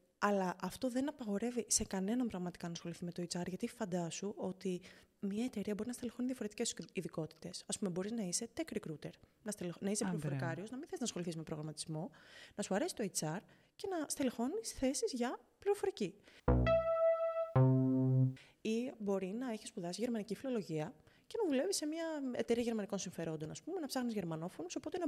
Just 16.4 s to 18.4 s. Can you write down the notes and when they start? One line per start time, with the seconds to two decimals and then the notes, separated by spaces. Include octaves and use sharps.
16.48 B1
16.67 E5
17.56 C3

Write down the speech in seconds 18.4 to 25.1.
Ή μπορεί να έχεις σπουδάσει γερμανική φιλολογία και να δουλεύεις σε μια εταιρεία γερμανικών συμφερόντων, ας πούμε, να ψάχνεις γερμανόφωνους, οπότε να